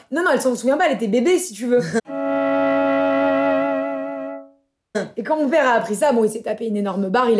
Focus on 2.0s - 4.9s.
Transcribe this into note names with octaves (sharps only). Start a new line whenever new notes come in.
C#4 E5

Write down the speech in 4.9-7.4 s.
et quand mon père a appris ça, bon, il s'est tapé une énorme barre, il